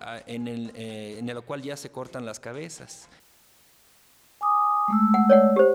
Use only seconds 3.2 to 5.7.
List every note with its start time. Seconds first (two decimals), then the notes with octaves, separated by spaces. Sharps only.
4.41 G#5 D6 D#6
4.88 G#3 A3 E6
5.14 F#5
5.30 C#5 D5 F#5
5.56 G4 C5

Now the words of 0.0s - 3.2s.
en, el, eh, en el cual ya se cortan las cabezas.